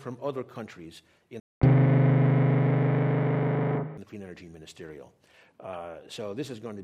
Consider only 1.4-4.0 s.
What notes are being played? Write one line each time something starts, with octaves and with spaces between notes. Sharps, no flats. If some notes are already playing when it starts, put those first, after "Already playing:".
C3 D#3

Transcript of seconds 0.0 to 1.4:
from other countries in